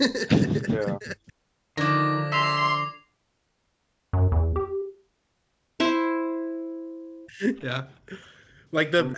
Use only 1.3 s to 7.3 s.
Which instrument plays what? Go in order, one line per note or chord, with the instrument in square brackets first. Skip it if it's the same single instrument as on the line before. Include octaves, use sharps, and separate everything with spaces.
[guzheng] D3 F3 [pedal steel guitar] D#3 [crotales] D6 G#6 A#6
[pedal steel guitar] E5 [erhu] C6 [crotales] A#6 C7 F7
[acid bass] F#2
E2
G4
[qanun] E4 C5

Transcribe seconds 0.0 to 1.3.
Yeah.